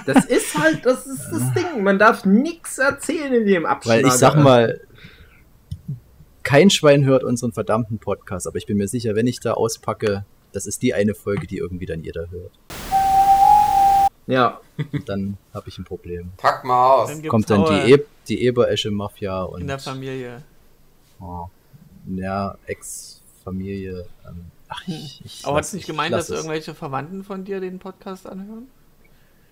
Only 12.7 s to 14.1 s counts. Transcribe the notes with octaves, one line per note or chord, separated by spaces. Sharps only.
G5
G5
G#5
G5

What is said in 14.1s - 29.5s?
Ja, Dann habe ich ein Problem. Pack mal aus. Dann Kommt dann die, e die Eberesche-Mafia und in der Familie. oh, ja, Ex-Familie. Ähm, ach, ich, ich Aber hat es nicht ich gemeint, dass es. irgendwelche Verwandten von dir den Podcast anhören?